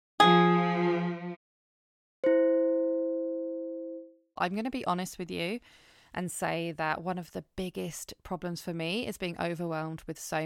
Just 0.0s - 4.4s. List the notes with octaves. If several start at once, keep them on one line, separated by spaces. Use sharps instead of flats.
F3 G#4
E4 C5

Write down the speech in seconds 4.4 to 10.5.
I'm going to be honest with you and say that one of the biggest problems for me is being overwhelmed with so